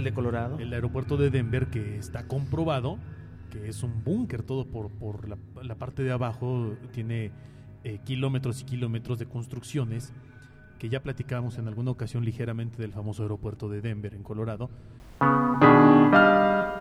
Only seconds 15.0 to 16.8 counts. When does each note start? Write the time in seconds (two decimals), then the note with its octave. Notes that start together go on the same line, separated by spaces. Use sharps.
15.21 C#3 B3
15.62 B2 D#3 D4 G#4 B6
16.13 G3 D#5 F5 F6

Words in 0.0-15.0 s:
El de Colorado. El aeropuerto de Denver que está comprobado que es un búnker todo por, por la, parte de abajo, tiene eh, kilómetros y kilómetros de construcciones, que ya platicábamos en alguna ocasión ligeramente del famoso aeropuerto de Denver en Colorado,